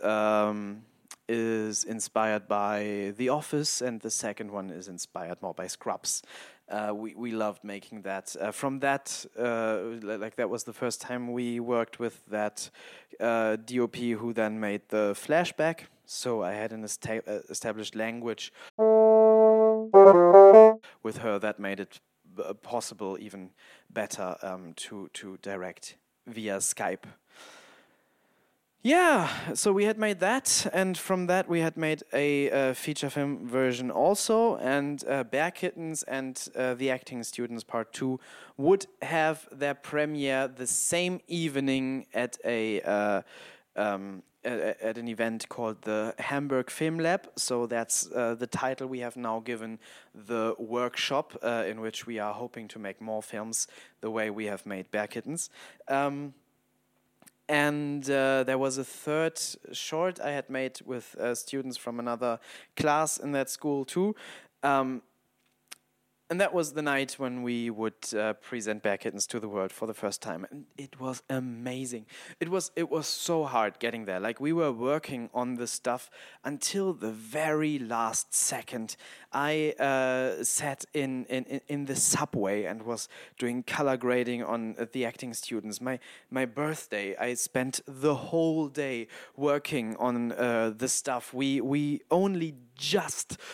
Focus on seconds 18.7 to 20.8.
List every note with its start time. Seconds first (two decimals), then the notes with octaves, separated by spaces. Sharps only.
18.79 A3
19.94 G3
20.05 G3
20.13 F3
20.32 G3
20.53 A3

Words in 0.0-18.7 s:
Um, is inspired by The Office, and the second one is inspired more by Scrubs. Uh, we we loved making that. Uh, from that, uh, like that was the first time we worked with that uh, DOP, who then made the flashback. So I had an esta uh, established language